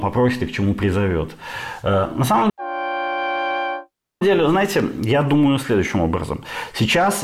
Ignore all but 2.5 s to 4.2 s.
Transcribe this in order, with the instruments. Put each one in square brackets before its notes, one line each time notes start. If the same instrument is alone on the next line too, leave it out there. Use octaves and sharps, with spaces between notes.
[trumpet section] D4 F4 C#5 G5